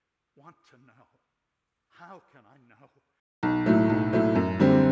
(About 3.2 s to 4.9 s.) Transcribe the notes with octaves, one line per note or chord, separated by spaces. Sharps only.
B1
A2 F#3 A3
B1
A2 F#3 A3
F#2
D3 G3 C4